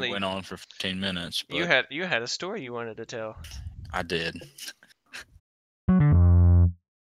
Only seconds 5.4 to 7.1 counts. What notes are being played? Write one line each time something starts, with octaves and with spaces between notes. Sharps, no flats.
F#3
D3
F2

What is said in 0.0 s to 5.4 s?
we went on for 15 minutes. But You had you had a story you wanted to tell. I did.